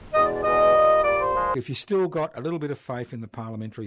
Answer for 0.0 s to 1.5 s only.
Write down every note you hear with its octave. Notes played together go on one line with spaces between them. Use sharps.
E2 B2 G#3 D#5
D5
D5
E2 B2 G#3 D#5
A#2 G3
A#2 G3 D5
C5
A#2 F3 G#3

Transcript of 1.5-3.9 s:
if you still got a little bit of faith in the parliamentary